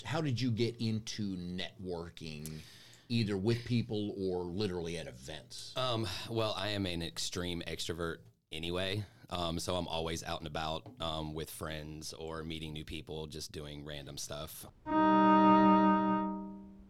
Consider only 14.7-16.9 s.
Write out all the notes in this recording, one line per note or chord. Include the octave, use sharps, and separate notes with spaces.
G3 D#4